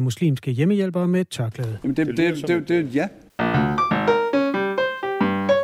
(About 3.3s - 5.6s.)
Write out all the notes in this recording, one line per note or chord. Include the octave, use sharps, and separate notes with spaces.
A#1
D2
D6
G#1
A#4
C#4
G3
C5
G4
G2
C#5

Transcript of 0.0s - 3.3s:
muslimske hjemmehjælpere med et tørklæde? Jamen det, det, det, det, det er et ja.